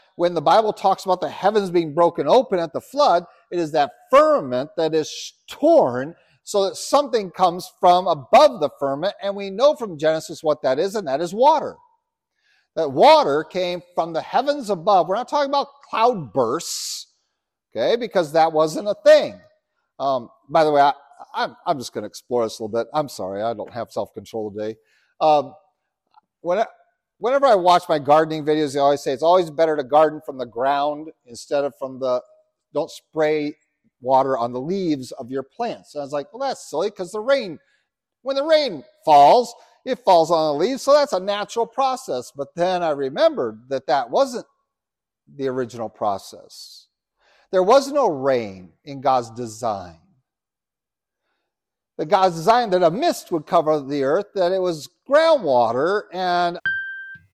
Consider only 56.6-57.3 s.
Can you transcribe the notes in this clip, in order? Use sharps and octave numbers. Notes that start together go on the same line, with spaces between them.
G6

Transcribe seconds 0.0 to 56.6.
when the Bible talks about the heavens being broken open at the flood, it is that firmament that is torn so that something comes from above the firmament. And we know from Genesis what that is, and that is water. That water came from the heavens above. We're not talking about cloud bursts, okay, because that wasn't a thing. Um, by the way, I, I'm, I'm just going to explore this a little bit. I'm sorry, I don't have self control today. Um, when I, whenever I watch my gardening videos, they always say it's always better to garden from the ground instead of from the, don't spray water on the leaves of your plants. And I was like, well, that's silly because the rain, when the rain falls, it falls on the leaves. So that's a natural process. But then I remembered that that wasn't the original process. There was no rain in God's design that God's designed that a mist would cover the earth, that it was groundwater and